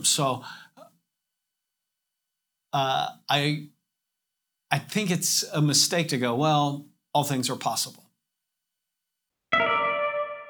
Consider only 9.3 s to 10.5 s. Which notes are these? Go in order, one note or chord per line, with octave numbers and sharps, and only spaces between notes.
E5
A#4
D5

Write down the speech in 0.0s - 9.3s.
So uh, I I think it's a mistake to go, well, all things are possible.